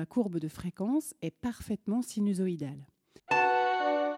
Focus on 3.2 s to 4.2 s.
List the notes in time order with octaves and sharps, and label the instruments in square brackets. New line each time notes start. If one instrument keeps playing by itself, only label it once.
[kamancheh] F#4 [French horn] B4 [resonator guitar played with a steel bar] A5
[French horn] D4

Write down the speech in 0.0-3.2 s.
courbe de fréquence est parfaitement sinusoïdale.